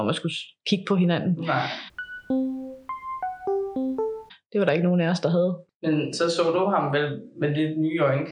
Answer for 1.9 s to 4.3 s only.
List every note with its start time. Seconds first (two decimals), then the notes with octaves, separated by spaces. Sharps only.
1.98 F#6
2.30 C4
2.89 C6
3.22 F#5
3.47 G4
3.76 C4
3.98 A4